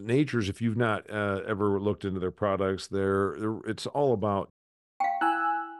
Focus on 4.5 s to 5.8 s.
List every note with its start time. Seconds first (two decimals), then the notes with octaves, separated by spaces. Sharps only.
5.00 F5 G5
5.21 E4 G#5 E6 F#6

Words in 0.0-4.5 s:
Nachurs, if you've not uh, ever looked into their products, they're, they're, it's all about